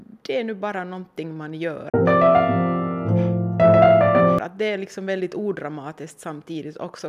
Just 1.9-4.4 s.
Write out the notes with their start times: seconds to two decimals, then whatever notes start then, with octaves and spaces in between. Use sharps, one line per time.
1.94 C3 F3 A#4
2.07 D5
2.21 E5
2.35 F5
2.48 C3 F3
3.04 A2 F3
3.60 A2 F3 E5
3.74 E5
3.82 F5
3.87 E5
4.01 D5
4.15 C3 F3 D5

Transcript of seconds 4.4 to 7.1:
Att det är liksom väldigt odramatiskt samtidigt också.